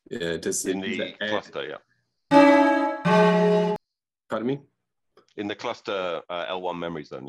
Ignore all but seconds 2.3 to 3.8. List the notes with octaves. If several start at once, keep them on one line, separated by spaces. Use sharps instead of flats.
C#4 D#4 E4
F3 G#3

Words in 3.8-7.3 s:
Pardon me. In the cluster uh, L1 memory zone.